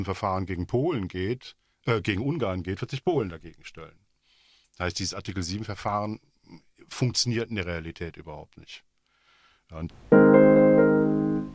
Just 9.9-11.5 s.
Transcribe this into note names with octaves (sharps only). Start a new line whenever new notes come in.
D#3 G#3 C4 A#4
C5
C5
A#4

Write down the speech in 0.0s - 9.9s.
Verfahren gegen Polen geht, äh, gegen Ungarn geht, wird sich Polen dagegen stellen. Das heißt, dieses Artikel 7 Verfahren funktioniert in der Realität überhaupt nicht. Und